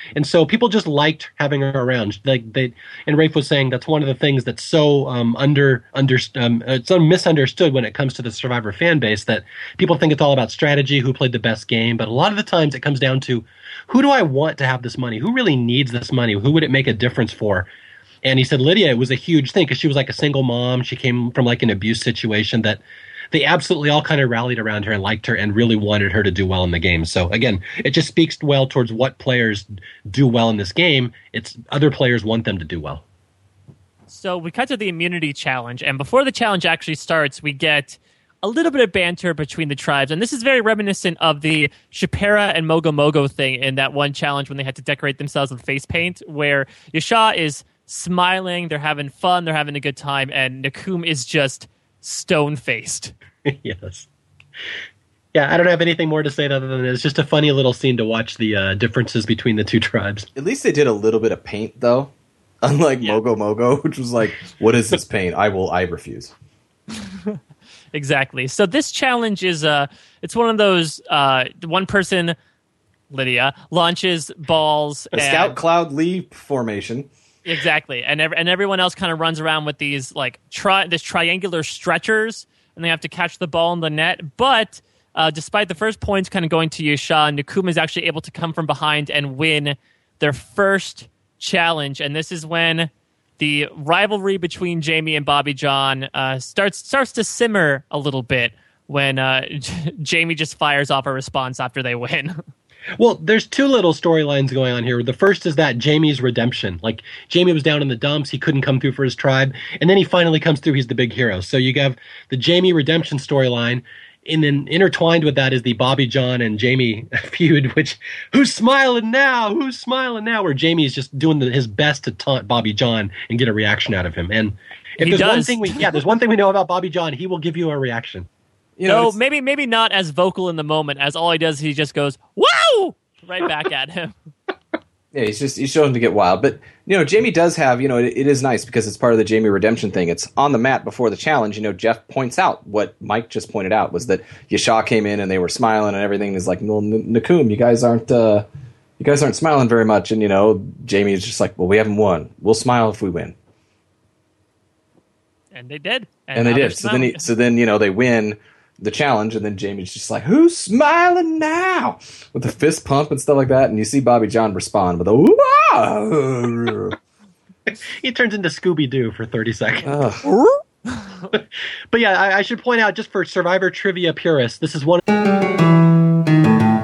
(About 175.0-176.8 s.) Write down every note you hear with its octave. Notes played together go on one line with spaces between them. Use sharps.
G#3
G3
F#3
E3
D#3
A2
A2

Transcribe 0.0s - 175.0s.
And so people just liked having her around. Like they, and Rafe was saying that's one of the things that's so um, under under um, it's so misunderstood when it comes to the Survivor fan base that people think it's all about strategy, who played the best game, but a lot of the times it comes down to who do I want to have this money? Who really needs this money? Who would it make a difference for? And he said Lydia it was a huge thing because she was like a single mom. She came from like an abuse situation that they absolutely all kind of rallied around her and liked her and really wanted her to do well in the game. So again, it just speaks well towards what players do well in this game. It's other players want them to do well. So we cut to the immunity challenge, and before the challenge actually starts, we get a little bit of banter between the tribes, and this is very reminiscent of the Chapera and Mogo Mogo thing in that one challenge when they had to decorate themselves with face paint, where Yaxha is smiling, they're having fun, they're having a good time, and Nakum is just stone faced. yes. Yeah, I don't have anything more to say other than it's just a funny little scene to watch the uh, differences between the two tribes. At least they did a little bit of paint, though. Unlike yeah. Mogo Mogo, which was like, "What is this paint? I will. I refuse." exactly. So this challenge is uh, it's one of those uh, one person, Lydia launches balls. A and, scout cloud leap formation. Exactly, and ev- and everyone else kind of runs around with these like tri- this triangular stretchers, and they have to catch the ball in the net. But uh, despite the first points kind of going to Yaxha, Nakuma is actually able to come from behind and win their first challenge, and this is when the rivalry between Jamie and Bobby Jon uh, starts starts to simmer a little bit when uh, Jamie just fires off a response after they win. Well, there's two little storylines going on here. The first is that Jamie's redemption. Like Jamie was down in the dumps, he couldn't come through for his tribe, and then he finally comes through. He's the big hero. So you have the Jamie redemption storyline, and then intertwined with that is the Bobby Jon and Jamie feud. Which who's smiling now? Who's smiling now? Where Jamie is just doing the, his best to taunt Bobby Jon and get a reaction out of him. And if he there's does. one thing we yeah, there's one thing we know about Bobby Jon, he will give you a reaction. You know, no, maybe maybe not as vocal in the moment as all he does. He just goes "Wow!" right back at him. Yeah, he's just he's showing to get wild, but you know Jamie does have you know it, it is nice because it's part of the Jamie redemption thing. It's on the mat before the challenge. You know Jeff points out what Mike just pointed out was that Yaxha came in and they were smiling and everything. Is like, well, Nakum, you guys aren't uh, you guys aren't smiling very much, and you know Jamie is just like, well, we haven't won. We'll smile if we win. And they did. And, and they did. So then, he, so then you know they win the challenge, and then Jamie's just like, "Who's smiling now?" with a fist pump and stuff like that, and you see Bobby Jon respond with a he turns into Scooby Doo for thirty seconds. but yeah, I, I, should point out just for Survivor trivia purists, this is one